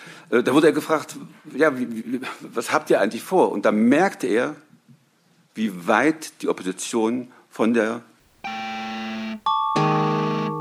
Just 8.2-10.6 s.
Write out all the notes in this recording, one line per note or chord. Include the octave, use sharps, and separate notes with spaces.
A3 G5
A5 C#6 D6
D#3 G#3 A#3 G#4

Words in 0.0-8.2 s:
äh, da wurde er gefragt, ja, wie, wie, was habt ihr eigentlich vor? Und da merkte er, wie weit die Opposition von der,